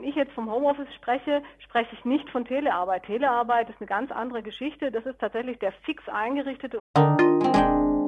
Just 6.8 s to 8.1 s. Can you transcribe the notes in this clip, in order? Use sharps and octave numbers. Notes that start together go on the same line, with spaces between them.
D3 D#3 D4 D#4
F4 D#5
G#3 C4
E1 G#3 D4 G5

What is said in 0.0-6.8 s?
ich jetzt vom Homeoffice spreche, spreche ich nicht von Telearbeit. Telearbeit ist eine ganz andere Geschichte. Das ist tatsächlich der fix eingerichtete